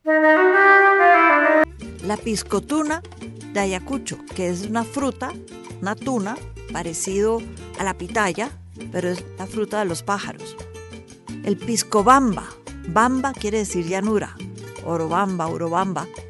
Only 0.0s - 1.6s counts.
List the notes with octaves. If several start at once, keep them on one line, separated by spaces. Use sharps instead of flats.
D#4
D#4
F#4
G4
F4
E4
D4
D#4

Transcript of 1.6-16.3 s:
La piscotuna de Ayacucho, que es una fruta, una tuna, parecido a la pitaya, pero es la fruta de los pájaros. El piscobamba, bamba quiere decir llanura, orobamba, orobamba,